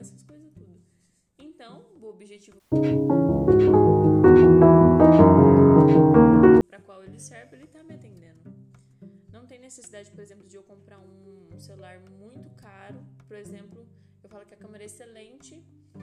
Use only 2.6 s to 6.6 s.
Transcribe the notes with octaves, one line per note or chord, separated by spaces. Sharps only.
C#3 D#4
C#3
E3 C#4
C#2
G#2 F#4
G#2
G#4
D#3
D#3
E2 F#4
E3
E3 E4
E2
E3 D#4
F#2
C#3
C#3
D#3
D#3
D#2 A#3
D#3
F#4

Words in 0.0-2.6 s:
essas coisas tudo. Então, o objetivo